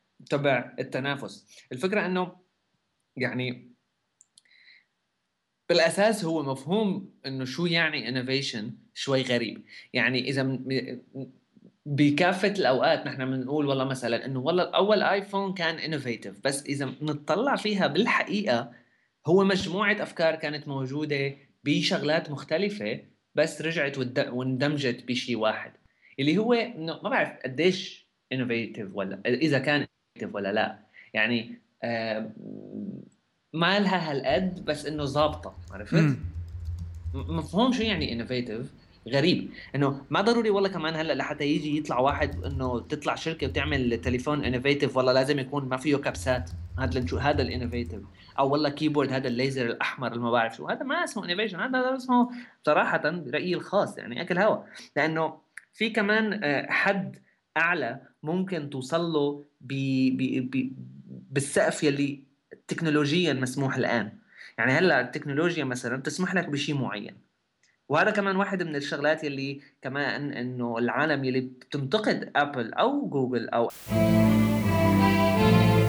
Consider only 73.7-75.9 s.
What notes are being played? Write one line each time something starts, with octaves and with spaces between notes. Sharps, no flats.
A1 A2 F3 E4
D4
G1 G2 E3 E4
E4 G4
A1 A2 F3 F4 A4